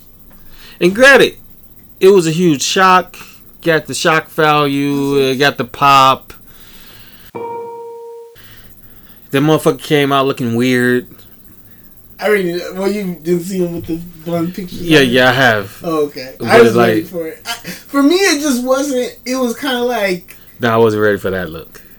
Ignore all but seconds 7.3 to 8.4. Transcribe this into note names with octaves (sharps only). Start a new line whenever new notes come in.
A#4